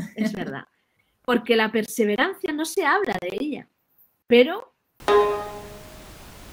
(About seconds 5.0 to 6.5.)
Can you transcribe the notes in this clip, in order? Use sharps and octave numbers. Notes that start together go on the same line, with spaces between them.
G#3